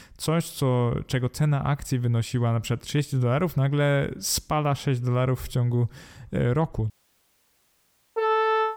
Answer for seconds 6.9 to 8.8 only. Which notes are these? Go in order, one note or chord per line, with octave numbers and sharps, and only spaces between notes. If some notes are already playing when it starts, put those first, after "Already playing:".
A4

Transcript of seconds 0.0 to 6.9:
coś, co, czego cena akcji wynosiła na przykład 30 dolarów, nagle spala 6 dolarów w ciągu y, roku.